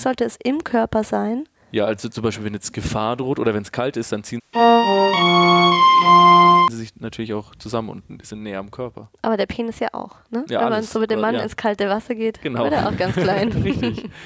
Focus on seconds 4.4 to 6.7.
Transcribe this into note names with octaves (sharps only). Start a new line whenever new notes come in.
A#3 A#5
G3
F3 C#6
C6
F3 C6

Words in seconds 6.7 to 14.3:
sie sich natürlich auch zusammen und sind näher am Körper. Aber der Penis ja auch, ne? Ja, Wenn man so mit dem Mann Ja. ins kalte Wasser geht, Genau. wird er auch ganz klein. Richtig.